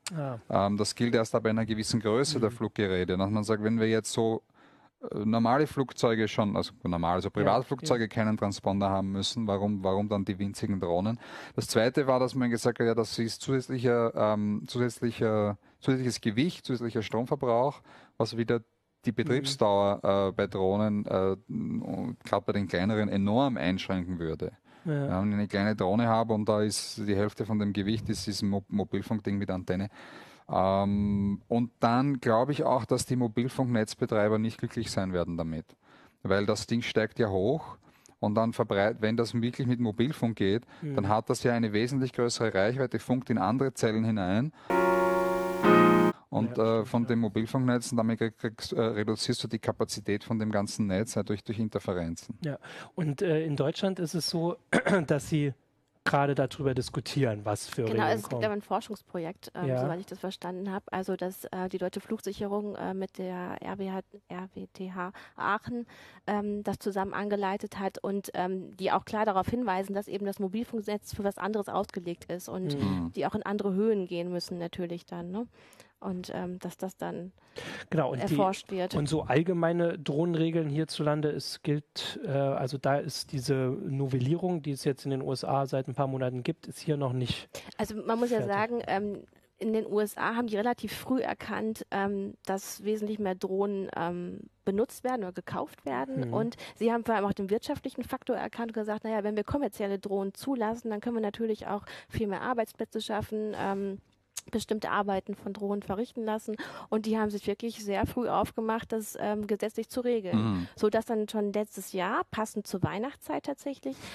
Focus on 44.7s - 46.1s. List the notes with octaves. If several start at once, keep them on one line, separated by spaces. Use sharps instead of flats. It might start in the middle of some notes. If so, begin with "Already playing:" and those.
Already playing: F#3 C#4 F4 A#4 C#5
A#2 F3 G#3 D#4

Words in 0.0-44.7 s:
Ah. Ähm, das gilt erst ab einer gewissen Größe mhm. der Fluggeräte. Dass man sagt, wenn wir jetzt so äh, normale Flugzeuge schon, also normal, also Privatflugzeuge ja, ja. keinen Transponder haben müssen. Warum, warum dann die winzigen Drohnen? Das zweite war, dass man gesagt hat, ja, das ist zusätzlicher, ähm, zusätzlicher, zusätzliches Gewicht, zusätzlicher Stromverbrauch was wieder die Betriebsdauer äh, bei Drohnen, äh, gerade bei den kleineren, enorm einschränken würde. Ja. Wenn ich eine kleine Drohne habe und da ist die Hälfte von dem Gewicht, ist dieses Mo Mobilfunkding mit Antenne. Ähm, und dann glaube ich auch, dass die Mobilfunknetzbetreiber nicht glücklich sein werden damit. Weil das Ding steigt ja hoch und dann verbreitet, wenn das wirklich mit Mobilfunk geht, mhm. dann hat das ja eine wesentlich größere Reichweite, funkt in andere Zellen hinein